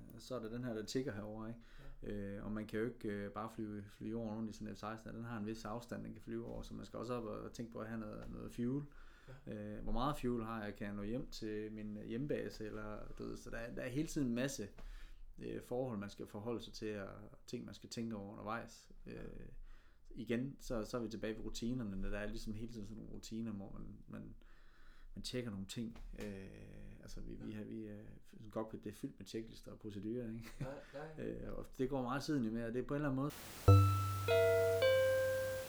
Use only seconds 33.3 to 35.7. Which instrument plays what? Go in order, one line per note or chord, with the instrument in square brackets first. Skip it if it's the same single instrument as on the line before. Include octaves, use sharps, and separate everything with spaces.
[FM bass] G2 [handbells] E6
[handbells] A#4 E5
C5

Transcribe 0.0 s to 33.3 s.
så er der den her, der tigger herover ikke? Ja. Øh, og man kan jo ikke øh, bare flyve, flyve jorden rundt i sådan en F-16, den har en vis afstand, den kan flyve over, så man skal også op og tænke på at have noget, noget fuel. Ja. Øh, hvor meget fuel har jeg? Kan jeg nå hjem til min hjembase? Eller, du ved, så der, der er hele tiden en masse øh, forhold, man skal forholde sig til, og ting, man skal tænke over undervejs. Øh, igen, så, så er vi tilbage ved rutinerne, der er ligesom hele tiden sådan nogle rutiner, hvor man, man man tjekker nogle ting. Øh, altså vi, vi har vi er en cockpit, det er fyldt med checklister og procedurer, ikke? Ja, ja. øh, og det går meget tiden med, og det er på en eller anden måde,